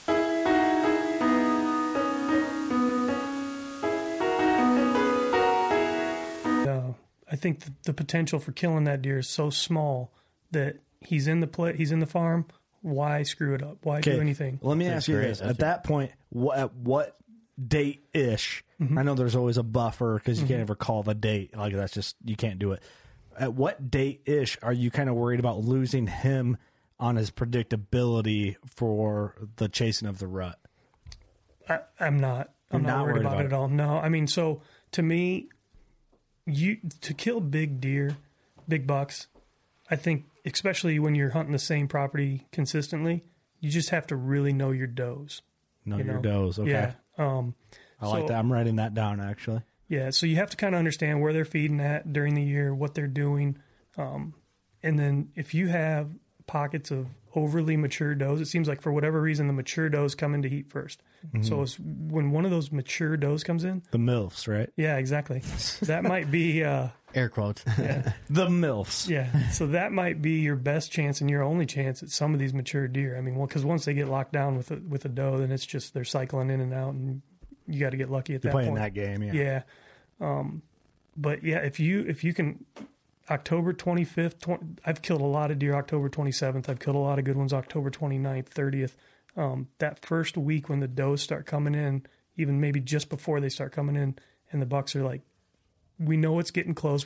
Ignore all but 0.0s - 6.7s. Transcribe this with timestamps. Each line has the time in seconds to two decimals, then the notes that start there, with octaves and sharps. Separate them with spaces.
0.08 E4 G#4
0.45 D#4 F#4
0.83 E4 G#4
1.21 B3 D#4
1.95 C#4
2.29 D#4
2.33 C#4
2.70 B3
2.89 B3
3.08 C#4
3.83 E4 G#4
4.20 F#4 A#4
4.39 D#4 F#4
4.58 B3
4.77 C#4
4.95 G#4 B4
5.33 F#4 A#4
5.71 E4 G#4
6.44 B3 D#4